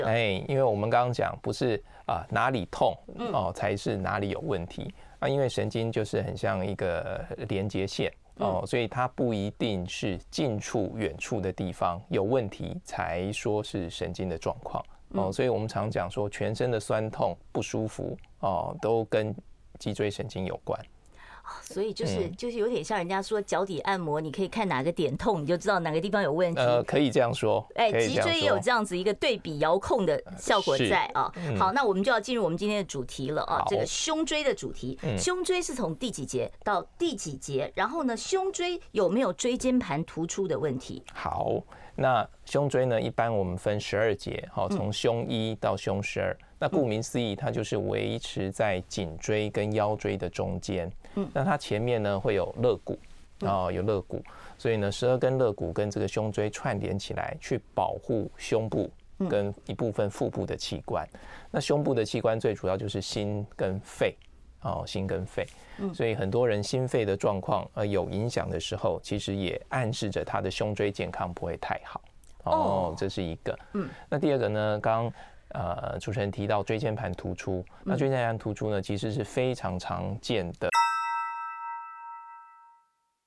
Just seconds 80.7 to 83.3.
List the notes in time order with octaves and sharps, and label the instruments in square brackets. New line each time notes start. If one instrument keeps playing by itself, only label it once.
[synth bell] A#5 E6 G6 B6 E7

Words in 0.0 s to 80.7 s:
哎，因为我们刚刚讲，不是啊哪里痛哦，才是哪里有问题。啊，因为神经就是很像一个连接线哦，所以它不一定是近处、远处的地方有问题才说是神经的状况哦，所以我们常讲说全身的酸痛不舒服哦，都跟脊椎神经有关。所以就是就是有点像人家说脚底按摩，你可以看哪个点痛，你就知道哪个地方有问题。呃，可以这样说。哎，脊椎也有这样子一个对比遥控的效果在啊。好，那我们就要进入我们今天的主题了啊。这个胸椎的主题，胸椎是从第几节到第几节？然后呢，胸椎有没有椎间盘突出的问题？好，那胸椎呢，一般我们分十二节，好，从胸一到胸十二。那顾名思义，它就是维持在颈椎跟腰椎的中间。嗯，那它前面呢会有肋骨，哦，有肋骨，所以呢，十二根肋骨跟这个胸椎串联起来，去保护胸部跟一部分腹部的器官。那胸部的器官最主要就是心跟肺，哦，心跟肺。所以很多人心肺的状况呃有影响的时候，其实也暗示着他的胸椎健康不会太好。哦，这是一个。嗯，那第二个呢，刚。呃，主持人提到椎间盘突出，那椎间盘突出呢，其实是非常常见的。